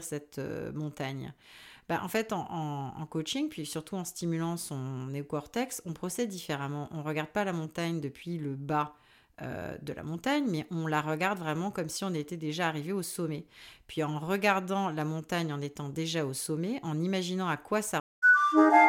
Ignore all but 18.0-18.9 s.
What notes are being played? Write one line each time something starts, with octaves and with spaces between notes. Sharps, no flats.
F#6
D6
D#4 G#4
F5 G#5 A5